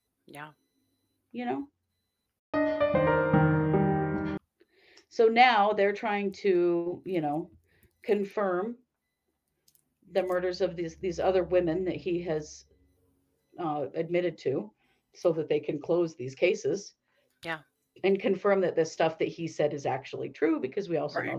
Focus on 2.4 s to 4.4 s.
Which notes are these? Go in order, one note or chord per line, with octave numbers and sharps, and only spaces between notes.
D4 D#5
D5
D#3 C5
A#4
D#3 A#4
G3
D#3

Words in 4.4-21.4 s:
So now they're trying to, you know, confirm the murders of these these other women that he has uh, admitted to so that they can close these cases. Yeah. And confirm that the stuff that he said is actually true because we also know